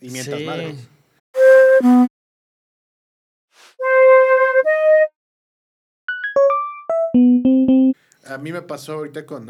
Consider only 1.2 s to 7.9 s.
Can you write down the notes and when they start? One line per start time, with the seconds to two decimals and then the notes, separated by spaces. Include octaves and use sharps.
1.36 C5
1.82 B3
3.81 C5
4.64 D#5
6.08 F#6
6.24 G#6
6.36 C#5
6.50 D6
6.90 E5
7.14 B3
7.45 C4
7.68 C4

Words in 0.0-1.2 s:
y mientras Sí. madres.